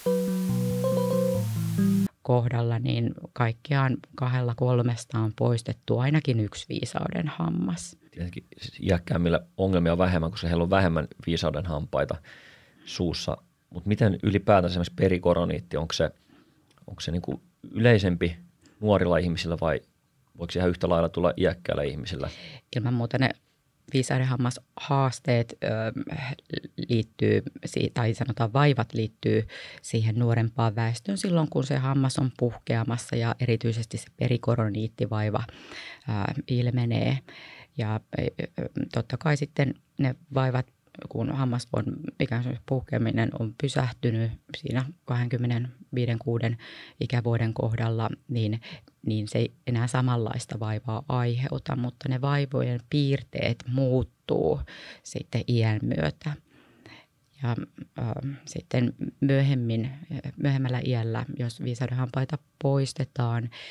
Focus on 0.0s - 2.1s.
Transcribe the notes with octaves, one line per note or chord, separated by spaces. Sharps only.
F#3 B4
F#3
B2
B2
C5
F#3
B4
F#3 C5
A2
E3
G3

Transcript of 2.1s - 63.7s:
kohdalla, niin kaikkiaan kahdella kolmesta on poistettu ainakin yksi viisauden hammas. Tietenkin iäkkäämmillä ongelmia on vähemmän, koska heillä on vähemmän viisauden hampaita suussa. Mutta miten ylipäätään esimerkiksi perikoroniitti, onko se, onko se niin yleisempi nuorilla ihmisillä vai voiko se ihan yhtä lailla tulla iäkkäillä ihmisillä? Ilman muuta ne viisaudenhammashaasteet liittyy, tai sanotaan vaivat liittyy siihen nuorempaan väestöön silloin, kun se hammas on puhkeamassa ja erityisesti se perikoroniittivaiva ilmenee. Ja totta kai sitten ne vaivat kun hammasvon ikään kuin puhkeaminen on pysähtynyt siinä 25-6 ikävuoden kohdalla, niin, niin se ei enää samanlaista vaivaa aiheuta, mutta ne vaivojen piirteet muuttuu sitten iän myötä. Ja äh, sitten myöhemmin, myöhemmällä iällä, jos viisaudenhampaita poistetaan,